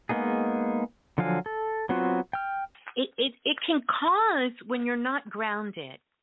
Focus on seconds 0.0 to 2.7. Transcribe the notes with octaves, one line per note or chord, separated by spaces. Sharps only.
G#3 A#3 B3 D#4 G#4
D3 F3 F#3 F5 G#5
A4
F#3 B3 C4 F4 F#4
G5 F6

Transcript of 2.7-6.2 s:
it, it, it can cause when you're not grounded